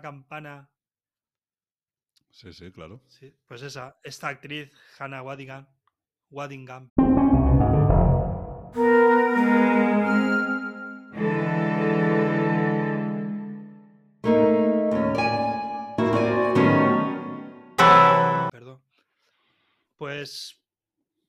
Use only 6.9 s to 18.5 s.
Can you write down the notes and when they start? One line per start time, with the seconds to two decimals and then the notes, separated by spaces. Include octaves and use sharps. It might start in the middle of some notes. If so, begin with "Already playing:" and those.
6.98 C4
7.17 C#4
7.33 C2
7.46 B2
7.60 G#2
7.73 D3
7.89 F1
8.75 B3 A#4
9.36 G#3 B3
10.03 C4 F6
11.15 D3 E3 G#3 A4
14.24 A3 A#3 D#4
14.91 D#2 C#4
15.15 D5 G#5
15.98 A#3 E4 F#4
16.13 C4 F#4 D5 G#5
16.55 D#3 F#3 G3 A3 B3 C#4
17.78 C3 E3 F#3 E4 A4 B4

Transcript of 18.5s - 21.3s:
perdón. Pues